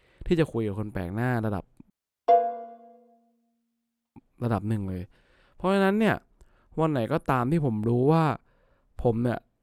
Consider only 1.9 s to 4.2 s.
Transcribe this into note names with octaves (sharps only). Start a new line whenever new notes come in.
A#3 B4 F5